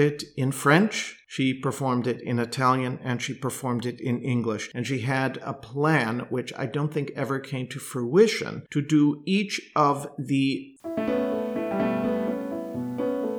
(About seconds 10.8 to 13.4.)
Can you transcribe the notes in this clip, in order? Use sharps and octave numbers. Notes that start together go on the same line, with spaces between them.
E4
A3
B3 C#4
A3
A3 E4
G3
B2 A3
A3 B3
B3 C#4
E4
B2
B3 C#4
A3